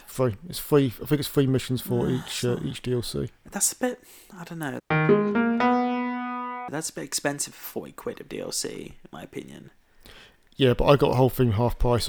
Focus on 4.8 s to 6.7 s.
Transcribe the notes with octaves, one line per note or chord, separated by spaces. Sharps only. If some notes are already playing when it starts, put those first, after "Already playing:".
D#3
G#3
A#3
B3